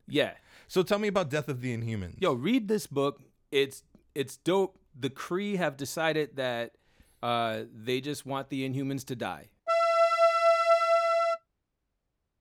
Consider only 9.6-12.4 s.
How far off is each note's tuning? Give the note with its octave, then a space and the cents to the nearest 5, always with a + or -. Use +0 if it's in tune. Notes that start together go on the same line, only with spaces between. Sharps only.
E5 +30